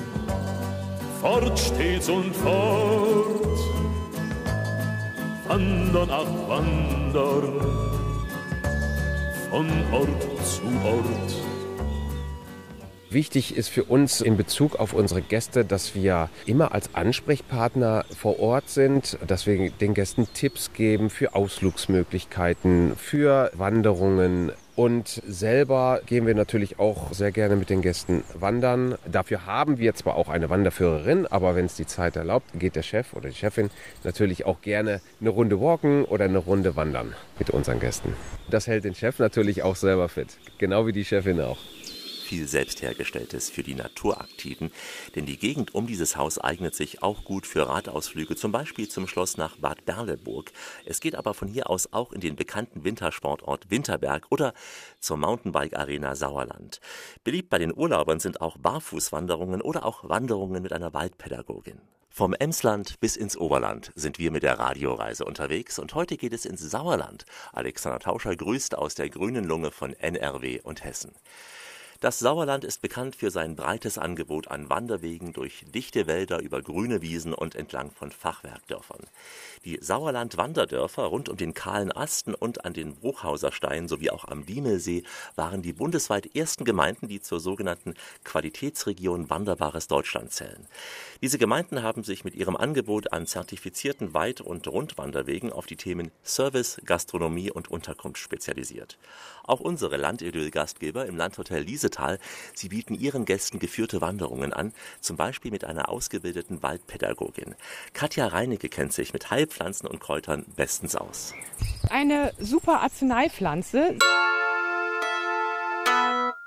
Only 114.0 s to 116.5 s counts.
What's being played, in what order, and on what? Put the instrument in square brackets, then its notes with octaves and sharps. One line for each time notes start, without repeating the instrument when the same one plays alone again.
[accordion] F4 A4 A5 [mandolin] C#5 [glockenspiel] F6
[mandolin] E5
B3 E5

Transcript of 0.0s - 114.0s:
fort stets und fort. Ach wandern von Ort zu Ort. Wichtig ist für uns in Bezug auf unsere Gäste, dass wir immer als Ansprechpartner vor Ort sind, dass wir den Gästen Tipps geben für Ausflugsmöglichkeiten, für Wanderungen, und selber gehen wir natürlich auch sehr gerne mit den Gästen wandern. Dafür haben wir zwar auch eine Wanderführerin, aber wenn es die Zeit erlaubt, geht der Chef oder die Chefin natürlich auch gerne eine Runde walken oder eine Runde wandern mit unseren Gästen. Das hält den Chef natürlich auch selber fit, genau wie die Chefin auch viel Selbsthergestelltes für die Naturaktiven, denn die Gegend um dieses Haus eignet sich auch gut für Radausflüge, zum Beispiel zum Schloss nach Bad Berleburg. Es geht aber von hier aus auch in den bekannten Wintersportort Winterberg oder zur Mountainbike Arena Sauerland. Beliebt bei den Urlaubern sind auch Barfußwanderungen oder auch Wanderungen mit einer Waldpädagogin. Vom Emsland bis ins Oberland sind wir mit der Radioreise unterwegs und heute geht es ins Sauerland. Alexander Tauscher grüßt aus der grünen Lunge von NRW und Hessen. Das Sauerland ist bekannt für sein breites Angebot an Wanderwegen durch dichte Wälder über grüne Wiesen und entlang von Fachwerkdörfern. Die Sauerland-Wanderdörfer rund um den kahlen Asten und an den Bruchhauser Stein sowie auch am Diemelsee waren die bundesweit ersten Gemeinden, die zur sogenannten Qualitätsregion Wanderbares Deutschland zählen. Diese Gemeinden haben sich mit ihrem Angebot an zertifizierten Weit- und Rundwanderwegen auf die Themen Service, Gastronomie und Unterkunft spezialisiert. Auch unsere Landidyll-Gastgeber im Landhotel Liesetal, sie bieten ihren Gästen geführte Wanderungen an, zum Beispiel mit einer ausgebildeten Waldpädagogin. Katja Reinecke kennt sich mit Heilpflanzen und Kräutern bestens aus. Eine super Arzneipflanze.